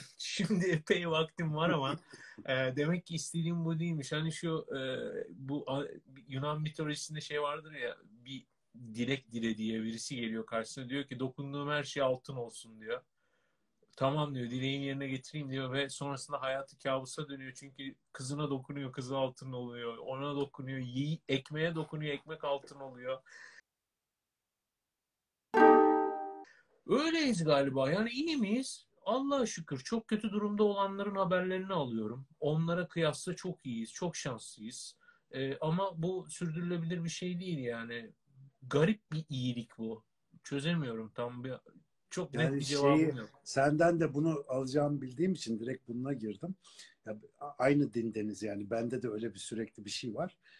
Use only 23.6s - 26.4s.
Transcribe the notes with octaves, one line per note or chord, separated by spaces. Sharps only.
D#4 G4 A4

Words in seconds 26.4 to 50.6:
Öyleyiz galiba yani iyi miyiz? Allah'a şükür çok kötü durumda olanların haberlerini alıyorum. Onlara kıyasla çok iyiyiz, çok şanslıyız. Ee, ama bu sürdürülebilir bir şey değil yani. Garip bir iyilik bu. Çözemiyorum tam bir çok yani net bir cevabım şeyi, yok. Senden de bunu alacağımı bildiğim için direkt bununla girdim. Ya, aynı dindeniz yani. Bende de öyle bir sürekli bir şey var.